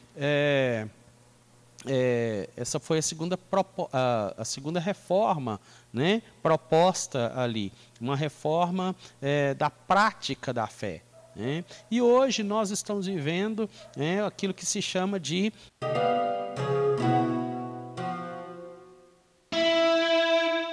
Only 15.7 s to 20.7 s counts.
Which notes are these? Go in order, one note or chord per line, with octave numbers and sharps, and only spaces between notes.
D3 D#4 G4
G3 B3 F5
C#3 F3 G#4
B2 E4 F#4
F3 F#4
E4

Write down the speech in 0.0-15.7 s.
é é, essa foi a segunda, a, a, segunda reforma né, proposta ali, uma reforma é, da prática da fé. Né? E hoje nós estamos vivendo né, aquilo que se chama de